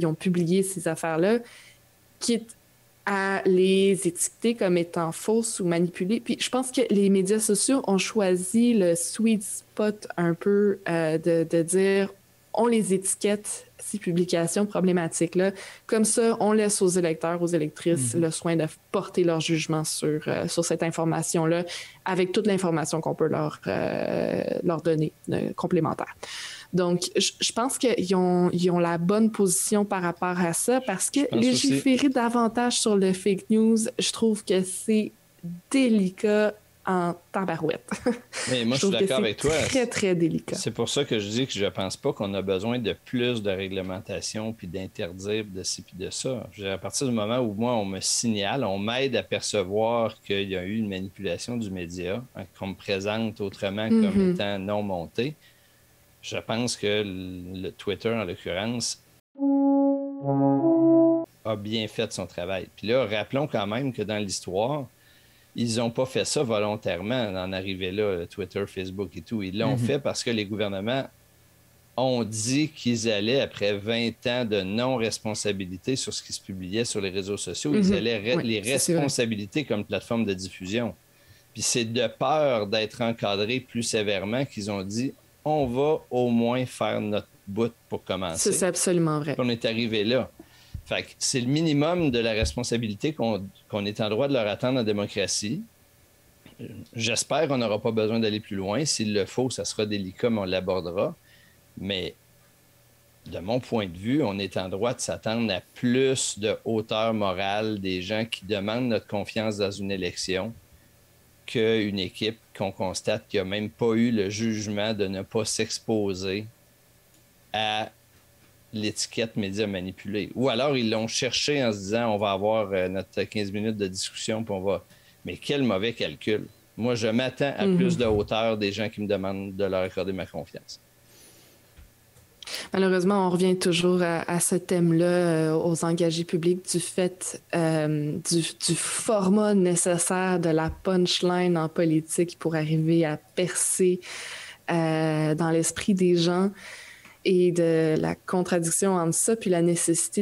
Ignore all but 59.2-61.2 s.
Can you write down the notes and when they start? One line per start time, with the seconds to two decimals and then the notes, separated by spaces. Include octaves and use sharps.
59.38 C#4
60.23 C#3
60.60 E4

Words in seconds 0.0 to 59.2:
ont publié ces affaires-là quitte à les étiqueter comme étant fausses ou manipulées. Puis je pense que les médias sociaux ont choisi le sweet spot un peu euh, de, de dire on les étiquette ces publications problématiques-là. Comme ça, on laisse aux électeurs, aux électrices mhm. le soin de porter leur jugement sur, euh, sur cette information-là avec toute l'information qu'on peut leur, euh, leur donner complémentaire. Donc, je, pense qu'ils ont, ils ont la bonne position par rapport à ça parce que légiférer davantage sur le fake news, je trouve que c'est délicat en tabarouette. Mais moi, je, suis d'accord avec toi. Très, très délicat. C'est pour ça que je dis que je ne pense pas qu'on a besoin de plus de réglementation puis d'interdire de ci puis de ça. à partir du moment où moi, on me signale, on m'aide à percevoir qu'il y a eu une manipulation du média, hein, qu'on me présente autrement comme mm-hmm. étant non monté, je pense que le Twitter, en l'occurrence,